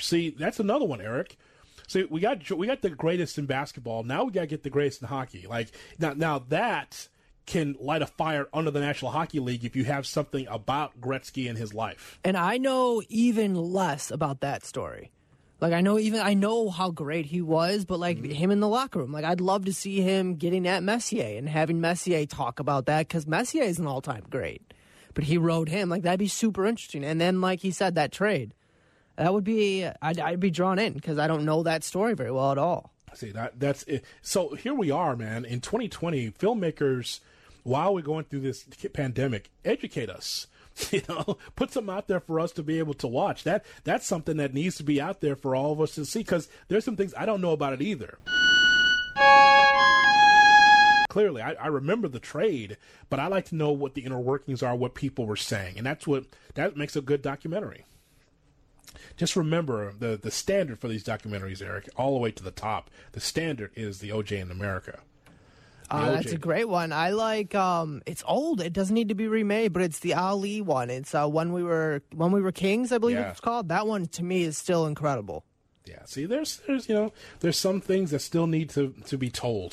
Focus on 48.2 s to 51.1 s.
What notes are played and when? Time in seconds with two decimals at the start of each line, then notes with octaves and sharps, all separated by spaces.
48.31 F#6
49.18 C#5 G#5
49.75 C6 G#6
50.07 G#5